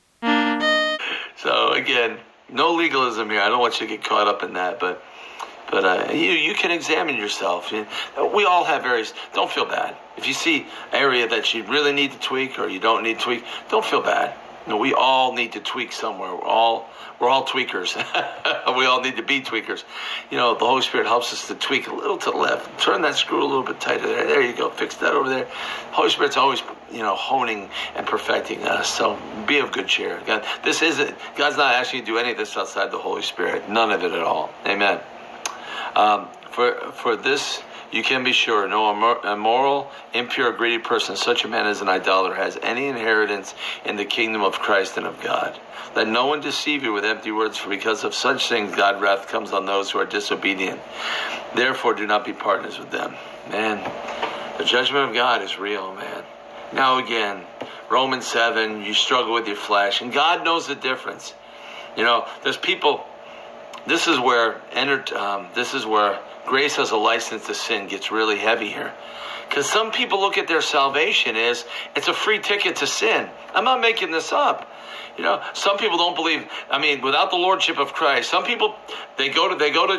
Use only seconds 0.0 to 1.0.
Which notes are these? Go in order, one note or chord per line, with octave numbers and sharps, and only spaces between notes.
A#3 D4
D#5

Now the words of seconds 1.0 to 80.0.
So again, no legalism here. I don't want you to get caught up in that, but but uh, you you can examine yourself. We all have areas. Don't feel bad if you see area that you really need to tweak or you don't need to tweak. Don't feel bad. Know, we all need to tweak somewhere. We're all we're all tweakers. we all need to be tweakers. You know, the Holy Spirit helps us to tweak a little to the left. Turn that screw a little bit tighter there. There you go. Fix that over there. Holy Spirit's always you know honing and perfecting us. So be of good cheer. God, this isn't God's not asking you to do any of this outside the Holy Spirit. None of it at all. Amen. Um, for for this you can be sure no immoral, impure, greedy person, such a man as an idolater, has any inheritance in the kingdom of Christ and of God. Let no one deceive you with empty words, for because of such things God wrath comes on those who are disobedient. Therefore, do not be partners with them. Man, the judgment of God is real, man. Now again, Romans 7, you struggle with your flesh, and God knows the difference. You know, there's people, this is where, um, this is where grace as a license to sin gets really heavy here. Because some people look at their salvation as it's a free ticket to sin. I'm not making this up. You know, some people don't believe. I mean, without the lordship of Christ, some people they go to they go to